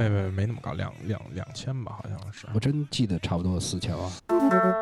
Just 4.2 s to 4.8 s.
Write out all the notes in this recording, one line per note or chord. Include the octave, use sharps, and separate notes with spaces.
A3 F4
C#4
F#3 A3
F#3